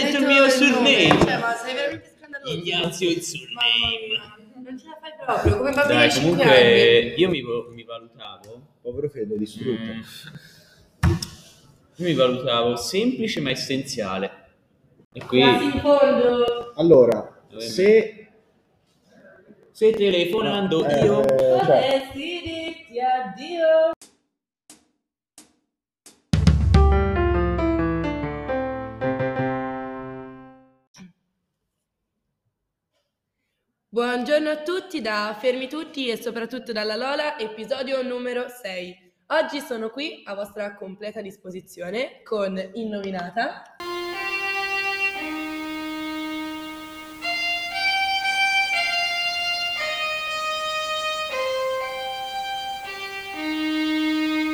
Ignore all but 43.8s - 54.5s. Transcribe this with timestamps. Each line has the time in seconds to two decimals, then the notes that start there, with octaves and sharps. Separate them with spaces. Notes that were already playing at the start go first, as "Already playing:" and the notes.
Already playing: F4
44.15 G4
45.18 D#4
47.22 F5
47.73 G5
48.24 G5
48.75 F5
49.78 D#5
50.28 D#5
51.31 C5
51.83 G5
52.85 G4
53.35 D#4